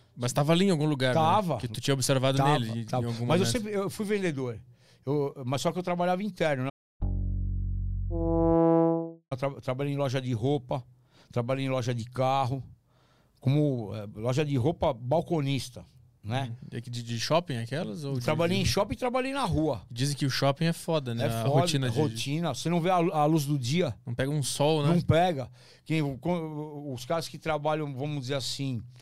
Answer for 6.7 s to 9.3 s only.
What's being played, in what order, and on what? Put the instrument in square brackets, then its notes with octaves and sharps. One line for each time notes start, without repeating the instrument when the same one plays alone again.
[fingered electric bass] F#1
[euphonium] E3